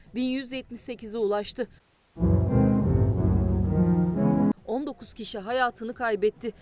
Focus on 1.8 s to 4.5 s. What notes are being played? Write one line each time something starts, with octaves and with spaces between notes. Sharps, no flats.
C#2 F#2 A#2 E3 F3
D2 B2 D#3 G#3 C4
A1 E2 G2 C3 F3
F#1 C2 F#2 A2 F#3
D#3 F3
C#3 E3 G#3 B3 C#4